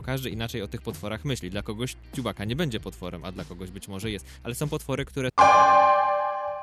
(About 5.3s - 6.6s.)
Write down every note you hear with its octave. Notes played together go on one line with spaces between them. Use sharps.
D5 G5 G#5 C6 D6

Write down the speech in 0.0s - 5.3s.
każdy inaczej o tych potworach myśli. Dla kogoś dziubaka nie będzie potworem, a dla kogoś być może jest. Ale są potwory, które